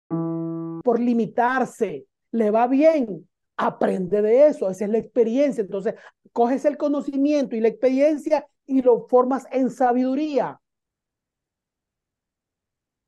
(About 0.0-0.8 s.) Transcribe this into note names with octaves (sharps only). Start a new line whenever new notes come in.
E3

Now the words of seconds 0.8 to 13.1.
por limitarse, le va bien, aprende de eso, esa es la experiencia. Entonces, coges el conocimiento y la experiencia y lo formas en sabiduría.